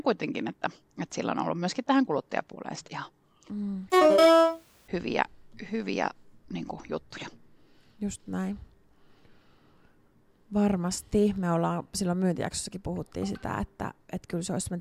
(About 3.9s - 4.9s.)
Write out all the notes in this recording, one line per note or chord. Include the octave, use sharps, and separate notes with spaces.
F#4
D#4
G3
E4